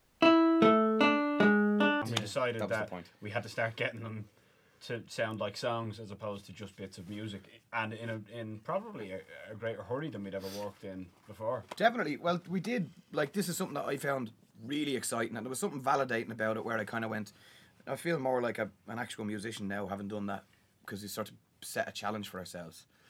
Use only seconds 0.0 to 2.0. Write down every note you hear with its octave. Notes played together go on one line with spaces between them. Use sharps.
E4
A3
D4
G#3
D4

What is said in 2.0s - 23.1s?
And we decided That that, the point. we had to start getting them to sound like songs as opposed to just bits of music, and in a, in probably a, a greater hurry than we'd ever worked in before. Definitely. Well, we did. Like, this is something that I found really exciting, and there was something validating about it where I kind of went, I feel more like a, an actual musician now, having done that, because we sort of set a challenge for ourselves.